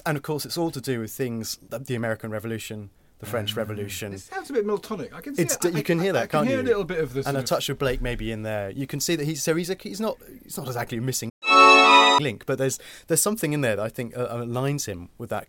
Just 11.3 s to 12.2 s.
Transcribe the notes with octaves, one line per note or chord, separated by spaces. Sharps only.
A3 C#4 F#4 A4 C#6 E6
B5 D#6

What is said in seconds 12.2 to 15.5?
link, but there's there's something in there that I think uh, aligns him with that